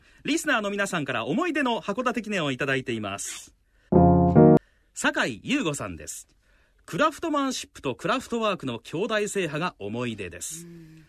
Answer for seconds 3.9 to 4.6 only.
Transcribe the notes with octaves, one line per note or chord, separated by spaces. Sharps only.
F2 C#3 F3
D#3 F#3 A#3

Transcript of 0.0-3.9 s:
リスナーの皆さんから思い出の函館記念をいただいています。